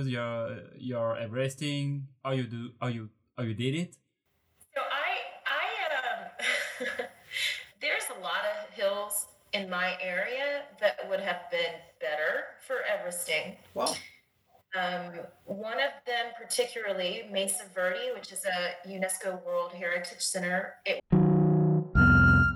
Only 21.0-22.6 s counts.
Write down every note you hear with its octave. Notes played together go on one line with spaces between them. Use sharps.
D#3 F#3
C2 F2 B3 F6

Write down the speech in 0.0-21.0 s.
your your Everesting? How you do? How you how you did it? So a lot of hills in my area that would have been better for Everesting. Wow. Um, one of them, particularly Mesa Verde, which is a UNESCO World Heritage Center, it